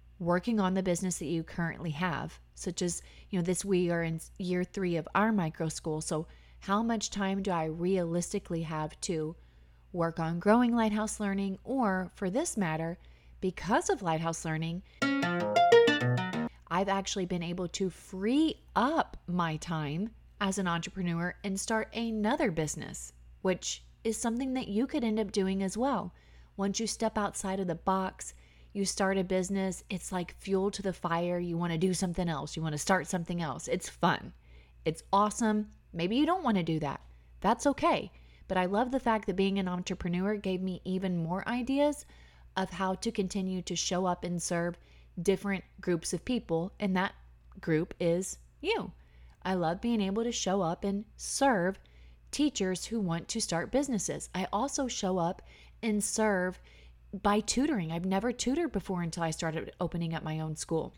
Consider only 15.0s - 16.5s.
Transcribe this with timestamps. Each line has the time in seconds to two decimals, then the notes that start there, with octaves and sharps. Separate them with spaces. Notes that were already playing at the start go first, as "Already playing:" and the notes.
15.02 C#4
15.22 F3
15.40 G#2
15.56 F5
15.72 A#4
15.87 D4
16.01 B2
16.17 F#3
16.33 D#2